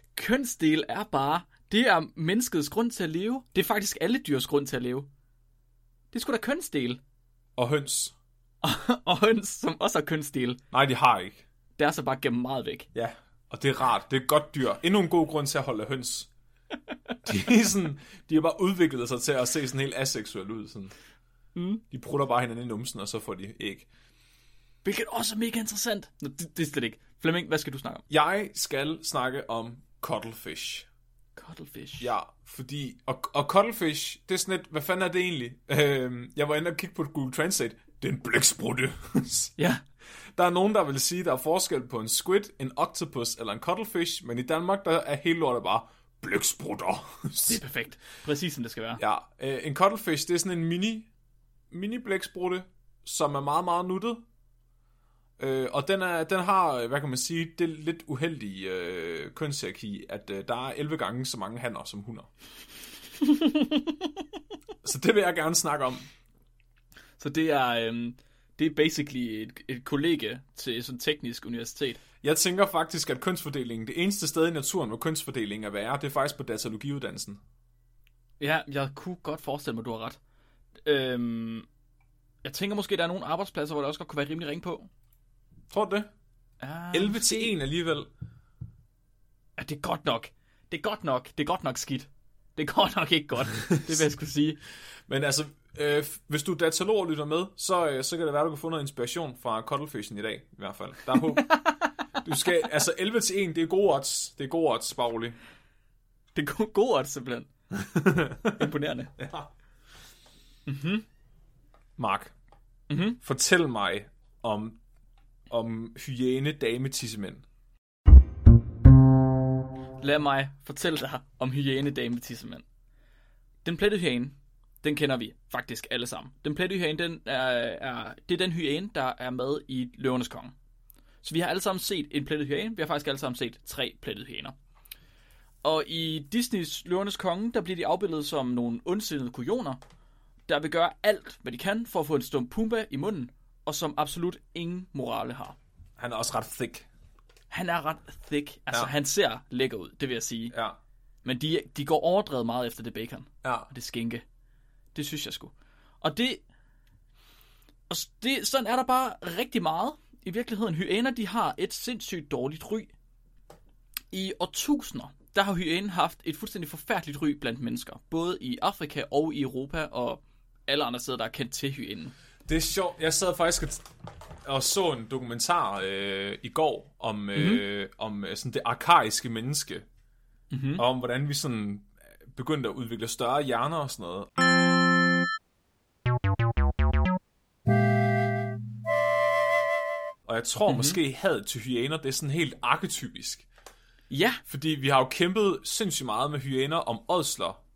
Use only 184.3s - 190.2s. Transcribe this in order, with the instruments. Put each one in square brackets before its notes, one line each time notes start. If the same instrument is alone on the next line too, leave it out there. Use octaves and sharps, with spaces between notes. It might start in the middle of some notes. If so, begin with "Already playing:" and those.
[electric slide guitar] F3 C4 [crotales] E6 A6
[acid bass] B2
G2
A#2
C#2
D2
D2
F#3
[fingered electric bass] A#2 G#3 [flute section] G4 E5 F5
[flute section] D5 E5 C6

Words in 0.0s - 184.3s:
kønsdel er bare, det er menneskets grund til at leve. Det er faktisk alle dyrs grund til at leve. Det er sgu da kønsdel. Og høns. og høns, som også har kønsdel, Nej, de har ikke. der er så bare gemt meget væk. Ja, og det er rart. Det er et godt dyr. Endnu en god grund til at holde høns. De er, sådan, de har bare udviklet sig til at se sådan helt aseksuelle ud. Sådan. Mm. De prutter bare hinanden i numsen, og så får de æg. Hvilket også er mega interessant. Nå, det, det er slet ikke. Flemming, hvad skal du snakke om? Jeg skal snakke om cuttlefish. Cuttlefish. Ja, fordi... Og, og cuttlefish, det er sådan lidt... Hvad fanden er det egentlig? Øhm, jeg var inde og kigge på Google Translate. Det er en blæksprutte. Ja. Der er nogen, der vil sige, der er forskel på en squid, en octopus eller en cuttlefish, men i Danmark, der er hele lortet bare blæksprutter. Det er perfekt. Præcis som det skal være. ja, øh, en cuttlefish, det er sådan en mini, mini blæksprutte, som er meget, meget nuttet. Øh, og den, er, den har, øh, hvad kan man sige, det lidt uheldige øh, kønshierarki, at øh, der er 11 gange så mange hanner som hunder. så det vil jeg gerne snakke om. Så det er, øhm, det er basically et, et kollega til sådan teknisk universitet. Jeg tænker faktisk, at kønsfordelingen, det eneste sted i naturen, hvor kønsfordelingen er værre, det er faktisk på datalogiuddannelsen. Ja, jeg kunne godt forestille mig, du har ret. Øhm, jeg tænker måske, der er nogle arbejdspladser, hvor der også godt kunne være rimelig ring på. Tror du det? Ah, 11 til 1 alligevel. Ja, det er godt nok. Det er godt nok. Det er godt nok skidt. Det er godt nok ikke godt. det vil jeg skulle sige. Men altså, Øh, hvis du er datalog og lytter med, så, øh, så kan det være, du kan få noget inspiration fra Cuddlefishen i dag, i hvert fald. Der er håb. Du skal, altså 11 til 1, det er gode odds. Det er gode odds, rolig. Det er gode, gode odds, simpelthen. Imponerende. Ja. Mm-hmm. Mark, Mhm. fortæl mig om, om hyæne dame tissemænd. Lad mig fortælle dig om hyæne dame tissemand. Den plettede hyæne, den kender vi faktisk alle sammen. Den plettede hyæne, den er, er, det er den hyæne, der er med i Løvernes Konge. Så vi har alle sammen set en plettet hyæne. Vi har faktisk alle sammen set tre plettede hyæner. Og i Disneys Løvernes Konge, der bliver de afbildet som nogle ondsindede kujoner, der vil gøre alt, hvad de kan for at få en stum pumba i munden, og som absolut ingen morale har. Han er også ret thick. Han er ret thick. Altså, ja. han ser lækker ud, det vil jeg sige. Ja. Men de, de går overdrevet meget efter det bacon. Ja. Og det skinke. Det synes jeg sgu. Og det... Og det, sådan er der bare rigtig meget. I virkeligheden, hyæner, de har et sindssygt dårligt ry. I årtusinder, der har hyænen haft et fuldstændig forfærdeligt ry blandt mennesker. Både i Afrika og i Europa, og alle andre steder, der er kendt til hyænen. Det er sjovt. Jeg sad faktisk og, og så en dokumentar øh, i går om, øh, om øh, sådan det arkaiske menneske. Mm-hmm. Og om hvordan vi sådan begyndte at udvikle større hjerner og sådan noget.